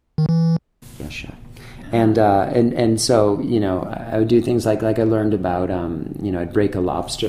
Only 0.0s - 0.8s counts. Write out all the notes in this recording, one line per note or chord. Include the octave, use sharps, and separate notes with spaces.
D#3
E3
E3